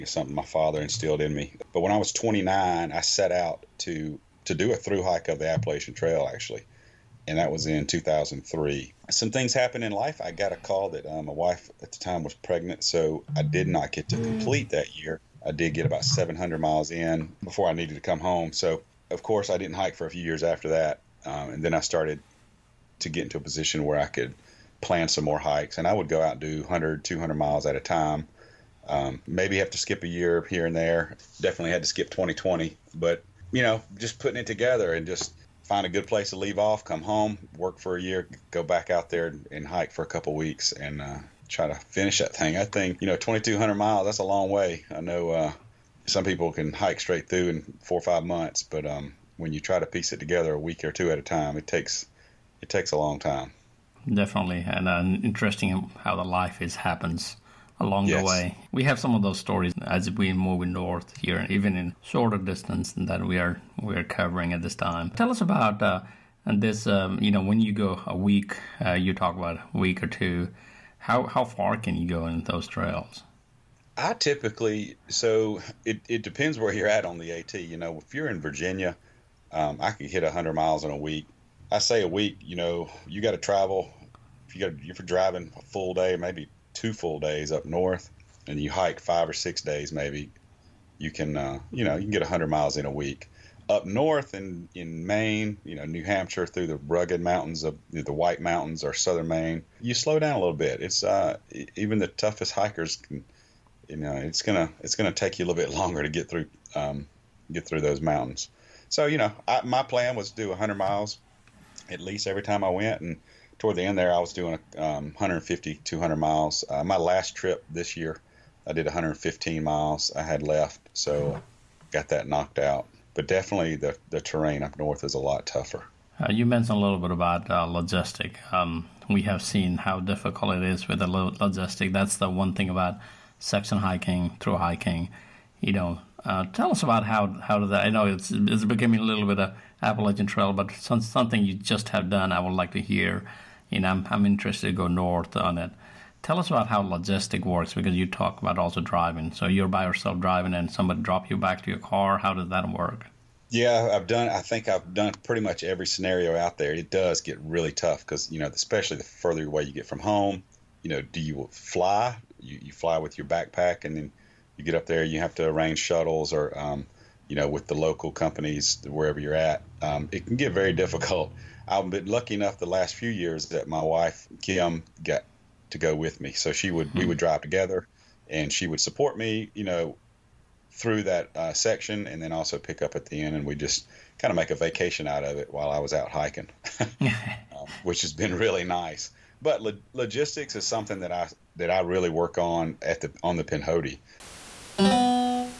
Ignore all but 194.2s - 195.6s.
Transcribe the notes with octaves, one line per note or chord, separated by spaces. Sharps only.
G3
C4
B3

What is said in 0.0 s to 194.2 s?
is something my father instilled in me. But when I was 29, I set out to to do a through hike of the Appalachian Trail, actually, and that was in 2003. Some things happened in life. I got a call that uh, my wife at the time was pregnant, so I did not get to complete that year. I did get about 700 miles in before I needed to come home. So, of course, I didn't hike for a few years after that, um, and then I started to get into a position where I could plan some more hikes, and I would go out and do 100, 200 miles at a time um, maybe have to skip a year here and there. Definitely had to skip 2020, but you know, just putting it together and just find a good place to leave off, come home, work for a year, go back out there and hike for a couple weeks, and uh, try to finish that thing. I think you know, 2,200 miles. That's a long way. I know uh, some people can hike straight through in four or five months, but um, when you try to piece it together a week or two at a time, it takes it takes a long time. Definitely, and uh, interesting how the life is happens along yes. the way. We have some of those stories as we move north here, even in shorter distance than that we are we are covering at this time. Tell us about uh, this. Um, you know, when you go a week, uh, you talk about a week or two. How how far can you go in those trails? I typically so it, it depends where you're at on the AT. You know, if you're in Virginia, um, I could hit 100 miles in a week. I say a week. You know, you got to travel. If you got if you're driving a full day, maybe two full days up north and you hike five or six days maybe you can uh, you know you can get 100 miles in a week up north in in Maine you know New Hampshire through the rugged mountains of the White Mountains or southern Maine you slow down a little bit it's uh, even the toughest hikers can you know, it's gonna it's gonna take you a little bit longer to get through um, get through those mountains. So you know, I, my plan was to do 100 miles at least every time I went, and toward the end there, I was doing um, 150, 200 miles. Uh, my last trip this year, I did 115 miles. I had left, so got that knocked out. But definitely, the the terrain up north is a lot tougher. Uh, you mentioned a little bit about uh, logistic. Um, we have seen how difficult it is with the logistic. That's the one thing about section hiking, through hiking. You know, uh, tell us about how how did that? I know it's it's becoming a little bit of Appalachian Trail, but some, something you just have done. I would like to hear. You know, I'm I'm interested to go north on it. Tell us about how logistic works because you talk about also driving. So you're by yourself driving, and somebody drop you back to your car. How does that work? Yeah, I've done. I think I've done pretty much every scenario out there. It does get really tough because you know, especially the further away you get from home. You know, do you fly? You, you fly with your backpack, and then you get up there. You have to arrange shuttles, or um, you know, with the local companies wherever you're at. Um, it can get very difficult. I've been lucky enough the last few years that my wife Kim got to go with me, so she would mm-hmm. we hmm. would drive together, and she would support me. You know, through that uh, section and then also pick up at the end and we just kind of make a vacation out of it while I was out hiking, um, which has been really nice. But lo- logistics is something that I that I really work on at the on the Pinhoti.